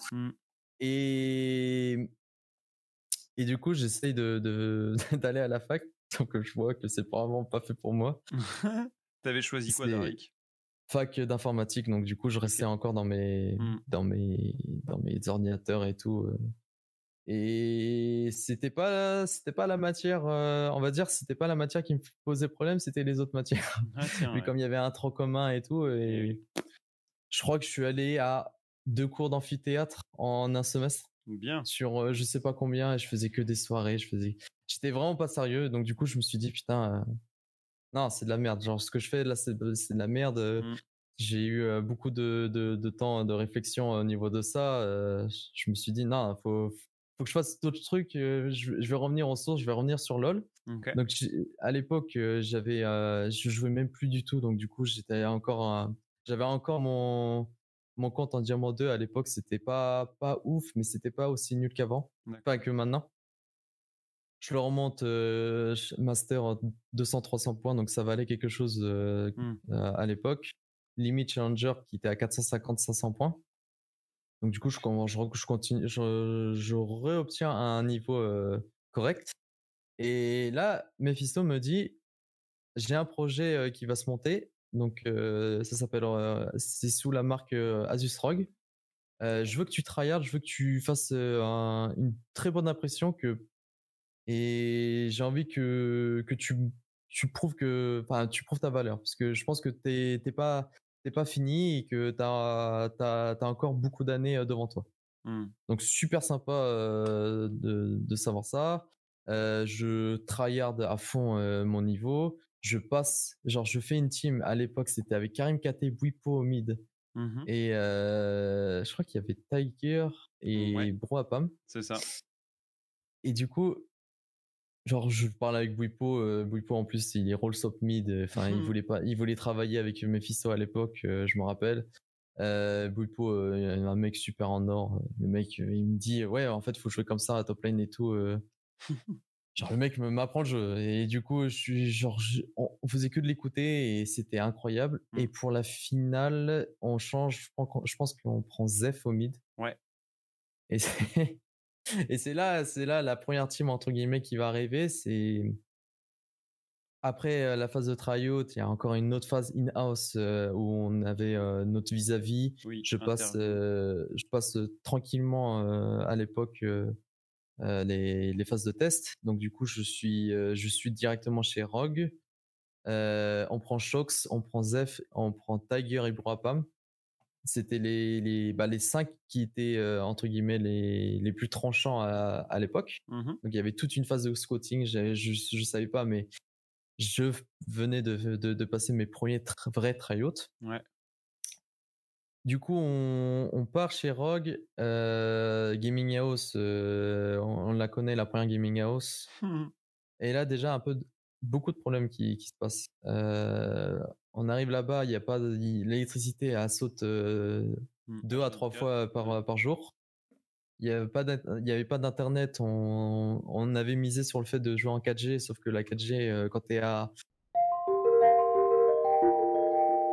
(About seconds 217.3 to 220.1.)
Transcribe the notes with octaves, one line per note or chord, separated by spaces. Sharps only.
F5
C6
G4
A#4
F5
C6
G4
A#4
D#5
G5
F4
A4
D#5
G5
F4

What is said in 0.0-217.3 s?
Mm. Et, et du coup, j'essaye de, de, d'aller à la fac, donc je vois que c'est probablement pas fait pour moi. T'avais choisi quoi, Darik fac d'informatique, donc du coup, je restais encore dans mes, Mm. dans mes, dans mes ordinateurs et tout. Et c'était pas, c'était pas la matière, euh, on va dire, c'était pas la matière qui me posait problème, c'était les autres matières. Ah, tiens, Mais ouais. comme il y avait un tronc commun et tout, et je crois que je suis allé à deux cours d'amphithéâtre en un semestre Bien. sur euh, je sais pas combien et je faisais que des soirées, je faisais, j'étais vraiment pas sérieux, donc du coup, je me suis dit, putain, euh, non, c'est de la merde. Genre, ce que je fais là, c'est de, de la merde. euh, Mm. J'ai eu euh, beaucoup de, de, de temps de réflexion au niveau de ça. je me suis dit, non, faut, faut que je fasse d'autres trucs. euh, je, je vais revenir aux sources, je vais revenir sur LoL. Ok. Donc, j'ai- à l'époque, euh, j'avais, euh, je jouais même plus du tout. Donc, du coup, j'étais encore, j'avais encore mon, mon compte en Diamant 2 à l'époque. C'était pas, pas ouf, mais c'était pas aussi nul qu'avant. Pas que maintenant. Je le remonte euh, master 200-300 points, donc ça valait quelque chose euh, euh, à l'époque. Limit challenger qui était à 450-500 points. Donc du coup, je, je, je continue, je, je réobtiens un niveau euh, correct. Et là, Mephisto me dit, j'ai un projet euh, qui va se monter. Donc euh, ça s'appelle, euh, c'est sous la marque euh, Asus ROG. Je veux que tu tryhard, je veux que tu fasses un- une très bonne impression que et j'ai envie que que tu tu prouves que enfin tu prouves ta valeur parce que je pense que t'es t'es pas t'es pas fini et que t'as t'as encore beaucoup d'années euh, devant toi. Hmm. Donc super sympa euh, de de savoir ça. Euh, je tryhard à fond euh, mon niveau. Je passe, genre je fais une team. À l'époque, c'était avec Karim Kate, Bwipo au mid Mhm. et je crois qu'il y avait Tiger et Ouais. Broapam. C'est ça. Et du coup, genre, je parle avec Bwipo. Euh, Bwipo, en plus, il est roll up mid. euh, Enfin, il Hmm. voulait pas, il voulait travailler avec Mephisto à l'époque, euh, je me rappelle. Euh, Bwipo, euh, un mec super en or. Le mec, euh, il me dit, ouais, en fait, faut jouer comme ça à top lane et tout. euh. genre, le mec me m'apprend le jeu. Et du coup, je suis, genre, je- on, on faisait que de l'écouter et c'était incroyable. Hmm. Et pour la finale, on change, je pense qu'on- je pense qu'on prend Zeph au mid. Ouais. Et c'est, et c'est là, c'est là la première team entre guillemets qui va arriver. C'est après euh, la phase de tryout, il y a encore une autre phase in-house euh, où on avait euh, notre vis-à-vis. Oui. Je passe, euh, je passe tranquillement à l'époque les, les phases de test. Donc du coup, je suis, je suis directement chez Rogue. On prend Shox, on prend Zeph, on prend Tiger et Broapam. C'était les, les, bah, les cinq qui étaient euh, entre guillemets les, les plus tranchants à, à l'époque. Mhm. Donc il y avait toute une phase de scouting. Je, je, savais pas, mais je venais de, de, de passer mes premiers vrais tryouts. Ouais. Du coup, on, on part chez Rogue, euh, Gaming House, euh, on, on la connaît, la première Gaming House. Et là, déjà, un peu, beaucoup de problèmes qui, qui se passent. Euh, on arrive là-bas, il y a pas, l'électricité, elle saute euh, Hmm. deux à trois fois par, par jour. Il n'y avait pas d'in- il y avait pas d'internet. On, on avait misé sur le fait de jouer en 4G, sauf que la 4G, euh, quand tu es à